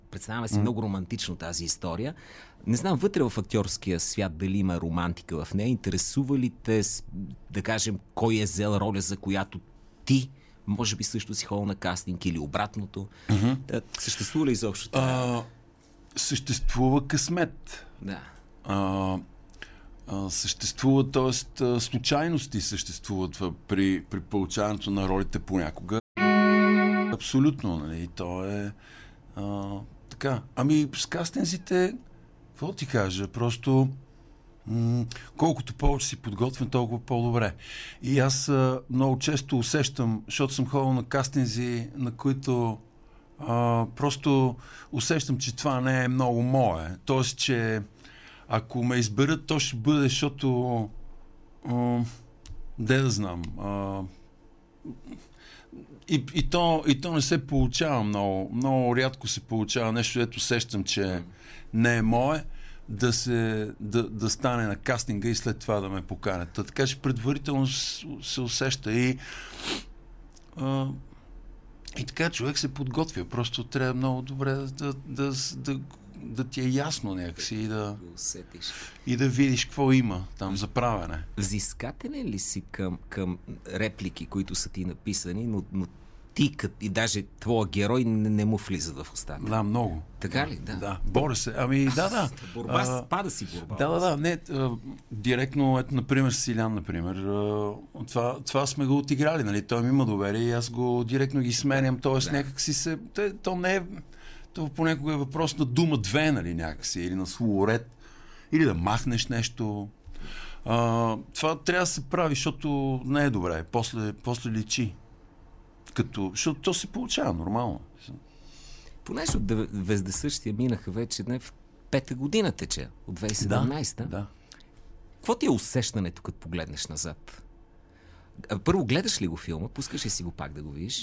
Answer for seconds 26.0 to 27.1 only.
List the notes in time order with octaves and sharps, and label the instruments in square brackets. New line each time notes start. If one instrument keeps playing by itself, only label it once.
[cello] G#3 F#4